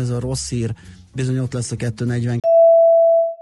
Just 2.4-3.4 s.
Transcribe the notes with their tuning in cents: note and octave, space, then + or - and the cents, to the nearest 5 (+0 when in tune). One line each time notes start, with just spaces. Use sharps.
E5 +15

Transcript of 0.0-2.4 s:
ez a rossz hír, bizony ott lesz a 240